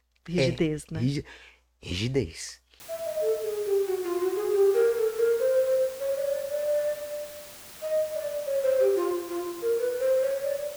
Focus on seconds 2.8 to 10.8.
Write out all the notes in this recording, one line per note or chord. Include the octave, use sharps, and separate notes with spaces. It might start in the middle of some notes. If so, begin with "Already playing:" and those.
E5
D#5
A4
G#4
G4
F#4
F4
F#4
G#4
G4
A#4
A4
A#4
C5
C5
C#5
D5
C#5
D5
D5
D#5
D5
C#5
C5
G4
F4
F4
A#4
B4
C5
C#5
D5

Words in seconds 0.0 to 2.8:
rigidez, né? Rigi- Rigidez.